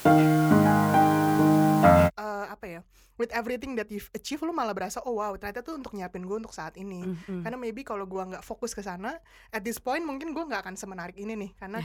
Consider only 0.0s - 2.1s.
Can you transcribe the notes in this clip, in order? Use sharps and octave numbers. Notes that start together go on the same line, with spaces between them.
D#3 F5
G#2
G#5
D#3 G5
D#3
F2 F5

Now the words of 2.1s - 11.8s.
uh, apa ya with everything that you've achieved lu malah berasa oh wow ternyata tuh untuk nyiapin gue untuk saat ini Mhm. karena maybe kalau gua nggak fokus ke sana at this point mungkin gua nggak akan semenarik ini nih karena Ya.